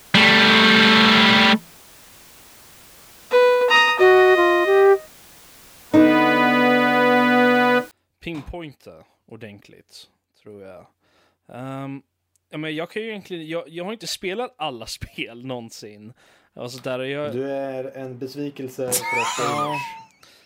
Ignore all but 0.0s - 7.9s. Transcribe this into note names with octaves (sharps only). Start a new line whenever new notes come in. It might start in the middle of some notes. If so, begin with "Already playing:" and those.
G3 A3
B4
A#5 D#6
F#4 D#5
F4
G4
D3 B3 D#4 B4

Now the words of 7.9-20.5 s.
pinpointa ordentligt, tror jag. Um, ja, men jag kan ju egentligen, jag, jag har inte spelat alla spel någonsin. Alltså där jag, Du är en besvikelse för att Ja.